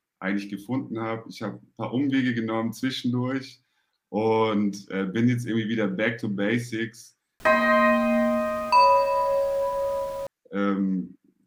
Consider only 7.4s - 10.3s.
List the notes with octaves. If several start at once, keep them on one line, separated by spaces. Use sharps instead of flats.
A#3 D#5 G5 C6
C#5 B5